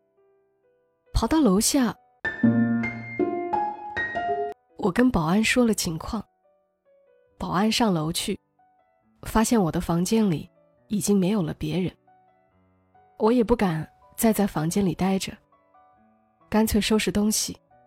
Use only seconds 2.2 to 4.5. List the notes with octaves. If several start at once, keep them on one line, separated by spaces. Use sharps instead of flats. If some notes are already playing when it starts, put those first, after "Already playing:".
A6
A#2
C7
F4
G#5
A#6
F5
G#4